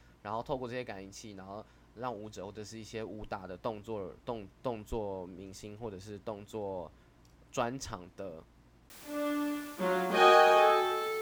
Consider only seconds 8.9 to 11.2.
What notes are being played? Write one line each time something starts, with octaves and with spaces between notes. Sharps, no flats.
D4
F#3 F4
F#4 A#4 D#5 G5 G#5
A4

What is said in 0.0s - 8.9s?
然后透过这些感应器，然后让舞者或者是一些武打的动作动动作明星或者是动作专场的。